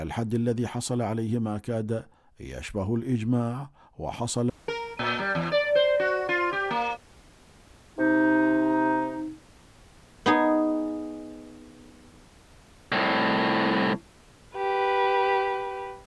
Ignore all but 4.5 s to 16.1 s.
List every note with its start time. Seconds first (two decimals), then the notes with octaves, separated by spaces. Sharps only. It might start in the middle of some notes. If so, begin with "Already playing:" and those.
4.68 A#4
4.99 A#2
5.19 G3
5.35 E2
5.52 D5
5.75 C5
6.00 F#4
6.29 F4
6.53 G4
6.71 A#3
7.99 C3 D#4
10.26 B3 D#4 G#4
12.92 C2 A2
14.57 G4 B4